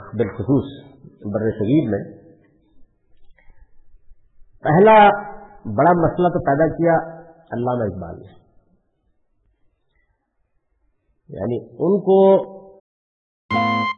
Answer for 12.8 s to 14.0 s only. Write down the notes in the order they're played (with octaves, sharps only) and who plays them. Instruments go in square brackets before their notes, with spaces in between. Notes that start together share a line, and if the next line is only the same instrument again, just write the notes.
[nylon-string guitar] A2 B3 F5 [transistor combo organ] C6